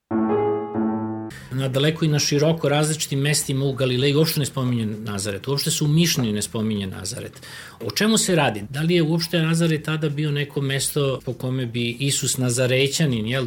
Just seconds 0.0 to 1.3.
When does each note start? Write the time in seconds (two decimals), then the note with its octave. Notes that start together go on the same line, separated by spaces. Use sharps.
0.11 A2
0.29 G#4
0.74 A2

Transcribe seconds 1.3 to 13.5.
na daleko i na široko različitim mestima u Galileji, uopšte ne spominje Nazaret, uopšte se u Mišljenju ne spominje Nazaret. O čemu se radi? Da li je uopšte Nazaret tada bio neko mesto po kome bi Isus Nazarećanin jel,